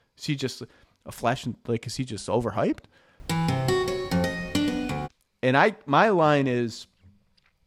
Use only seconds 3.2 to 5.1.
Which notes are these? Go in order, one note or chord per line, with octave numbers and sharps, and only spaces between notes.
E3
C3
F#4
C#5
F2
D#5
D4
B3
D2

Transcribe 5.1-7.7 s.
And I, my line is,